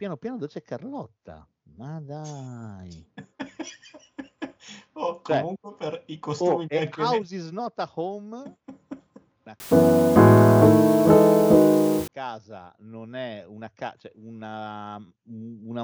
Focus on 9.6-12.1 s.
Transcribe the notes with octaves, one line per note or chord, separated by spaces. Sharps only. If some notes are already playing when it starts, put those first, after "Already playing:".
F#2 E3 B3
A2 E3 G#3 B3 F#4
D#3 A3 E4
E3 G#3 D#4 A4
D#3 G#3 D#4 F#4 B4